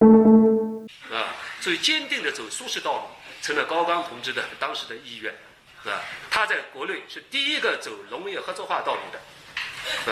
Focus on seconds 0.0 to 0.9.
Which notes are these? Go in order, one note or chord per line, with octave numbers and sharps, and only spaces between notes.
A3
A4
A3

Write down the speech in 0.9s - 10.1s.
啊，所以坚定的走苏式道路，成了高岗同志的当时的意愿啊。他在国内是第一个走农业合作化道路的。